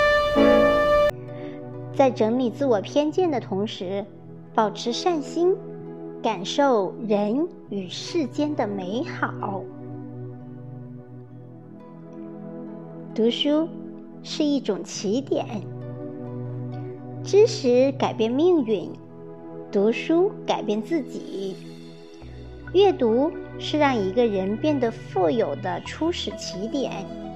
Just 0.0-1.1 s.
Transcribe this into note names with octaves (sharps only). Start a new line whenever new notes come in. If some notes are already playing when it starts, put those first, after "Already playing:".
Already playing: D5
E3 A3 C#4 D5